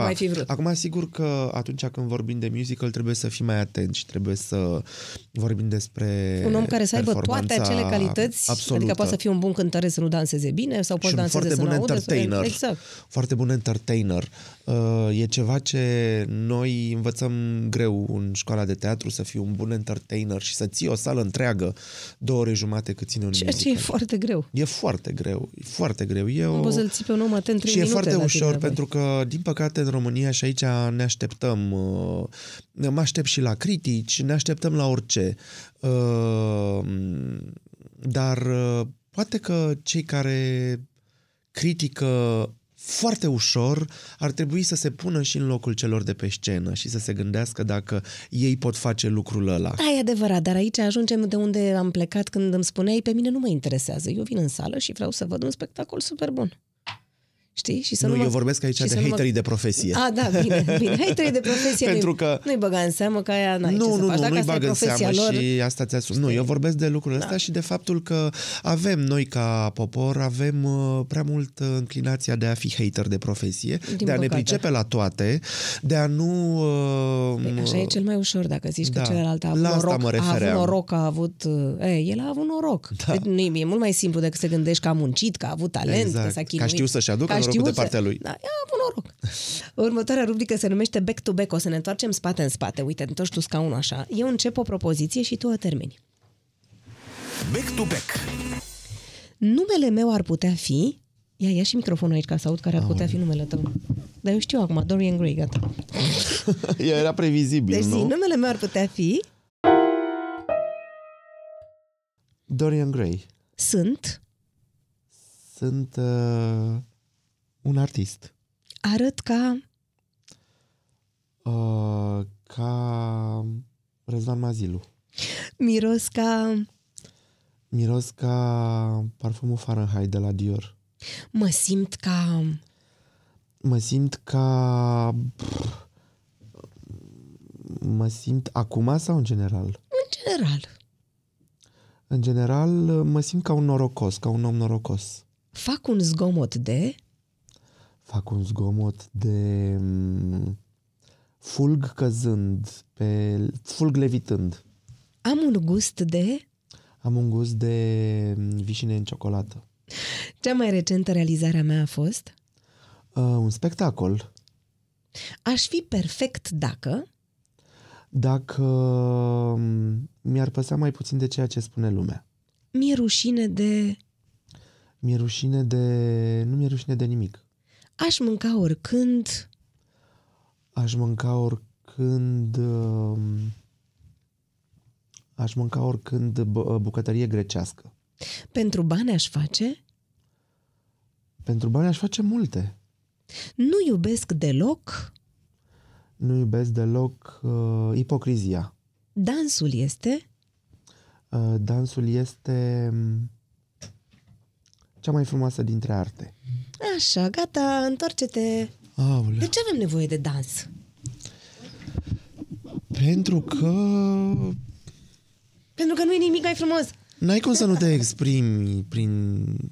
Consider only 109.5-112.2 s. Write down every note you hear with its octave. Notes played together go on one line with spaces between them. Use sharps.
E4 F4 G4 A#4 F#5
D#5 E5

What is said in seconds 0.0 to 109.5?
mai fi vrut. Acum, sigur că atunci când vorbim de musical trebuie să fii mai atent și trebuie să vorbim despre Un om care să aibă toate performanța acele calități, absolută. adică poate să fie un bun cântăreț să nu danseze bine sau poate și un danseze foarte să bun nu audă. să- entertainer. Exact. Foarte bun entertainer. Uh, E ceva ce noi învățăm greu în școala de teatru, să fii un bun entertainer și să ții o sală întreagă două ore jumate cât ține un Ceea ce musical. e foarte greu. E foarte greu, e foarte greu. E Nu o... poți să-l ții pe un om atent trei și e minute foarte la tine ușor, înapoi. pentru că, din păcate, în România și aici ne așteptăm, uh, mă aștept și la critici, ne așteptăm la orice. Uh, Dar uh, poate că cei care critică foarte ușor ar trebui să se pună și în locul celor de pe scenă și să se gândească dacă ei pot face lucrul ăla. Da, e adevărat, dar aici ajungem de unde am plecat când îmi spuneai, pe mine nu mă interesează. Eu vin în sală și vreau să văd un spectacol super bun. Știi? Și să Nu, nu, mă- eu vorbesc aici și de să nu mă- haterii de profesie. A, da, bine, bine. Haterii de profesie Pentru nu-i, că- nu-i băga în seamă că aia n-ai ce nu, să nu, faci. nu, Dacă nu-i asta e bag în profesia seamă lor, și asta ți asum. Nu, eu vorbesc de lucrul ăsta Da. și de faptul că avem noi ca popor, avem uh, prea mult uh, înclinația de a fi hater de profesie, Din de a ne păcate. pricepe la toate, de a nu... Uh, Păi, așa e cel mai ușor dacă zici Da, că celălalt a avut la asta noroc, mă a avut refeream. noroc, a avut... uh, E, el a avut noroc. Da. Deci, nu, e mult mai simplu decât să gândești că a muncit, că a avut talent, Exact. că s-a Că a chinuit. știut să-și aducă Că a norocul de știut să- partea lui. Da, a avut noroc. Următoarea rubrică se numește Back to Back. O să ne întoarcem spate în spate. Uite, întorci tu scaunul așa. Eu încep o propoziție și tu o termini. Back to back. Numele meu ar putea fi... Ia, ia și microfonul aici ca să aud care ar putea fi numele tău. Dar eu știu acum, Dorian Gray, gata. Era previzibil, Deci zi, nu? numele meu ar putea fi...